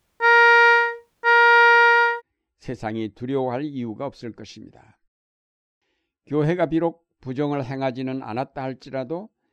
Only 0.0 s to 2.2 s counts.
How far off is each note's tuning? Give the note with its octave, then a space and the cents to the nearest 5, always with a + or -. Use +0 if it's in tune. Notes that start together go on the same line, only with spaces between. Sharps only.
A#4 +15
A#4 +20